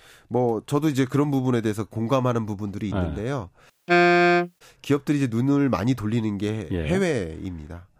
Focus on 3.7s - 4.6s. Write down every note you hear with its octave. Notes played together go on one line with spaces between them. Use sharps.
F3